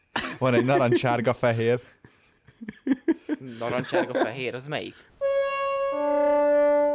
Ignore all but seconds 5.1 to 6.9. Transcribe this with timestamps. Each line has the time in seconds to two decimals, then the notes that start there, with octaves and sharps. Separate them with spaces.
5.22 C#5
5.94 D4